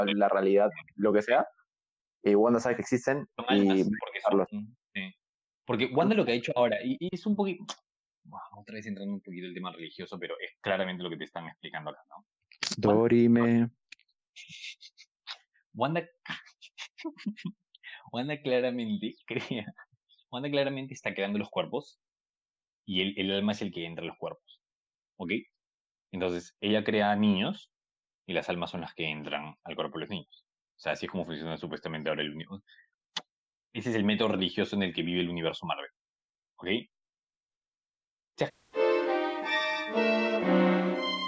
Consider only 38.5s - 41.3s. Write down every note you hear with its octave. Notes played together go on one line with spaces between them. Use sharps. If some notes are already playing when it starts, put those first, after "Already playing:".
D4 D#4 F4 A4 C5
D#4 G4
D#4 A5 D6 A6 A#6
A3 D4 F4 A#4 E5
F#3 C4 D4 D#4 F4 F#4
C6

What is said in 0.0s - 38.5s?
o de la realidad, lo que sea. Y Wanda sabe que existen Son y porque son- sí. Porque Wanda lo que ha hecho ahora, y, y es un poquito, otra vez entrando un poquito el tema religioso, pero es claramente lo que te están explicando acá, ¿no? Dorime. Wanda, Wanda claramente crea, Wanda claramente está creando los cuerpos y el, alma es el que entra en los cuerpos, ¿ok? Entonces, ella crea niños y las almas son las que entran al cuerpo de los niños. O sea, así es como funciona supuestamente ahora el universo. Ese es el método religioso en el que vive el universo Marvel, ¿ok? Seas